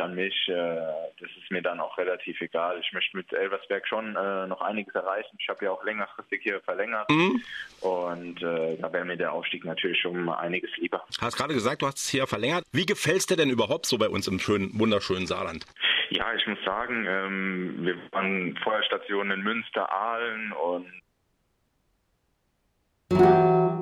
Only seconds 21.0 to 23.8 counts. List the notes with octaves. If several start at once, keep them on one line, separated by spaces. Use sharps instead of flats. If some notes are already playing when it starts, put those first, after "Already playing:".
E3 F#3 F#4 G4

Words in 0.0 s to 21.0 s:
an mich. Äh, das ist mir dann auch relativ egal. Ich möchte mit Elversberg schon äh, noch einiges erreichen. Ich habe ja auch längerfristig hier verlängert und äh, da wäre mir der Aufstieg natürlich schon einiges lieber. Hast gerade gesagt, du hast es hier verlängert. Wie gefällt's dir denn überhaupt so bei uns im schönen, wunderschönen Saarland? Ja, ich muss sagen, ähm, wir waren vorher Stationen in Münster, Aalen und